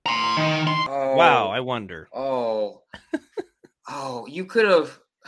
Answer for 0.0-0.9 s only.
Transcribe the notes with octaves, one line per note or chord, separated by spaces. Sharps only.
A#5 C6
D#3
C6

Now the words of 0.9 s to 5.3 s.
Oh. Wow, I wonder. Oh, oh, you could have.